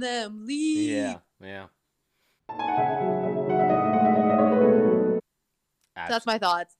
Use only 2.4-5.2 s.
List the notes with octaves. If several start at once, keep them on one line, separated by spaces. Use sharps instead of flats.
A5
G#5
F#5
C#3 E5
F#3
C#3 E5
F#3 F#5
E5
A2 D#5
G#3 F#5
E5
A2 D#5
D#5
G#3 C#5
B4
B2 A4
F#3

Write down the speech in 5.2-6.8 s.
That's my thoughts.